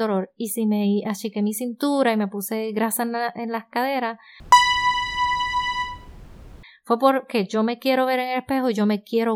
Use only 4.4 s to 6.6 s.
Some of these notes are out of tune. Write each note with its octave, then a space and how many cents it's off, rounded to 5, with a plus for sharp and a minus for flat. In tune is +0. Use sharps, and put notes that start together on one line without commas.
B5 +0